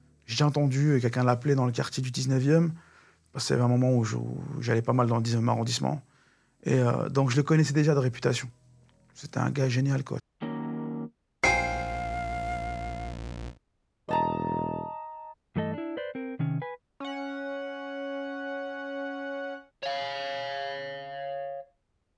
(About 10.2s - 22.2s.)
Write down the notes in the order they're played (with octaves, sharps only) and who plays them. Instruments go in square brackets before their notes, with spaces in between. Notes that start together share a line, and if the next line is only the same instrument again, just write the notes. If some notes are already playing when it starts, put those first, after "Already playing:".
[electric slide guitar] D#3 F#3 A#3 C#4 A#4
[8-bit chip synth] A#1 [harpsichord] C5 G5 G#5 [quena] F5 [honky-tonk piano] C7
[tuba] E1 [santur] D#5 A5 A#5
[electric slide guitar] G2 E3 A3 A4 D#5
D4 E4
B4 C5 D5
C4 A#4
C3 D#3 C#4
B4 G#5
[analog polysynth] C#4 F#5
[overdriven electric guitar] C#5 F5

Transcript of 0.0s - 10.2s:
J'ai entendu quelqu'un l'appeler dans le quartier du 19e parce qu'il y avait un moment où j'allais pas mal dans le 19e arrondissement. Et euh, donc, je le connaissais déjà de réputation. C'était un gars génial, quoi.